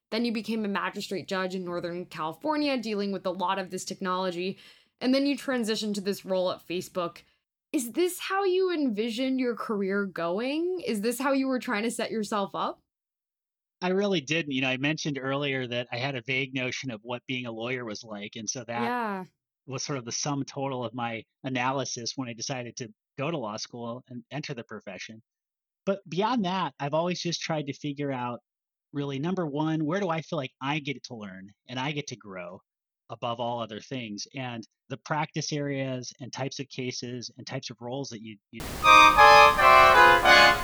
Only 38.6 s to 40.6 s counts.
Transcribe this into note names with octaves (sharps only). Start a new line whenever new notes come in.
D#4 C5 A#5 D6 D#6
A4 D5 G#5 C6 D6 D#6
F#4 C5 D5 E5 G5 C6
C4 F4 G#4 B4
G#3 C#4 F4 G#4 D5 F#5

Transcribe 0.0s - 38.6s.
Then you became a magistrate judge in Northern California, dealing with a lot of this technology and then you transition to this role at Facebook. Is this how you envisioned your career going? Is this how you were trying to set yourself up? I really didn't. You know, I mentioned earlier that I had a vague notion of what being a lawyer was like. And so that yeah. Was sort of the sum total of my analysis when I decided to go to law school and enter the profession. But beyond that, I've always just tried to figure out really number one, where do I feel like I get to learn and I get to grow? above all other things. And the practice areas and types of cases and types of roles that you, you